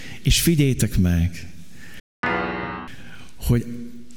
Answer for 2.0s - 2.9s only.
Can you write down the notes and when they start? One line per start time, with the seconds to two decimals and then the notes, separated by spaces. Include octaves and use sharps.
2.23 B1 E2 B3 F4